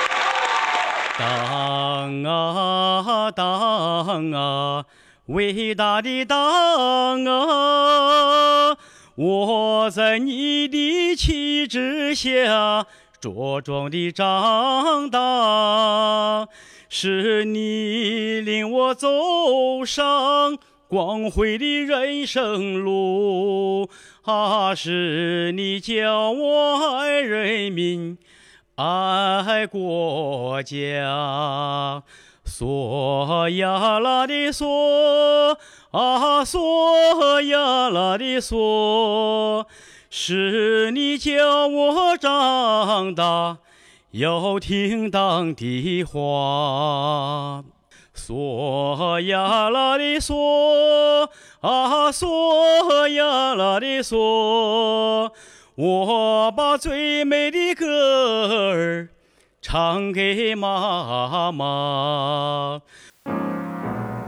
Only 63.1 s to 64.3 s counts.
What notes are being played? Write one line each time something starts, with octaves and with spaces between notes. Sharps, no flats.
G#2 F3 A#3 C#4
B1 A#2 G#3 B3